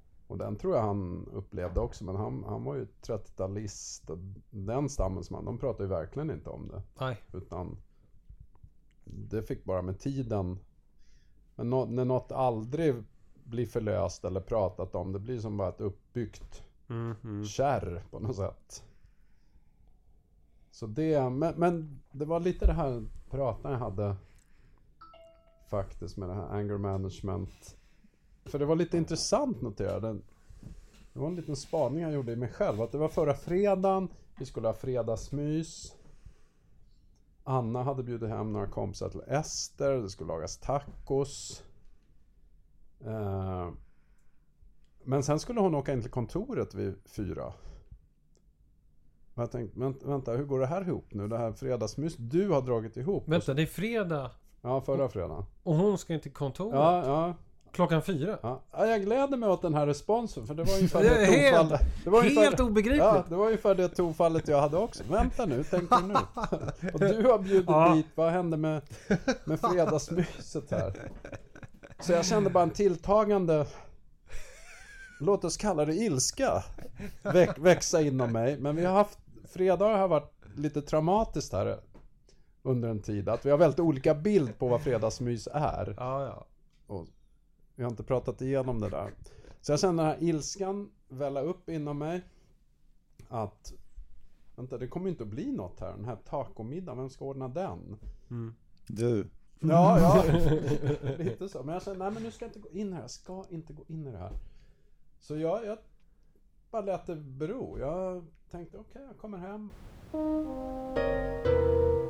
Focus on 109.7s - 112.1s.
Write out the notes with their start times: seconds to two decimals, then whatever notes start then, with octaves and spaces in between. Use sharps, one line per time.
110.14 D#4
110.46 C4
110.96 F#1 A#4 C#5 D#5
111.45 E2 C3 E4 A#4 B4